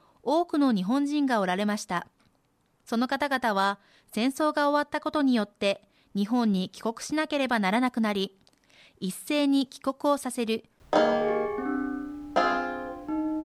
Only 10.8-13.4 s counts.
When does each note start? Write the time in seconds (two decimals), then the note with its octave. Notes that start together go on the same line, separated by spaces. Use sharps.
10.93 D#3 G3 A#3 G#4
11.21 G#4
11.28 G4
11.58 C4
11.65 D4
12.36 C4 F4 G#4
13.08 D#4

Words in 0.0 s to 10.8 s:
多くの日本人がおられました。その方々は戦争が終わったことによって日本に帰国しなければならなくなり、一斉に帰国をさせる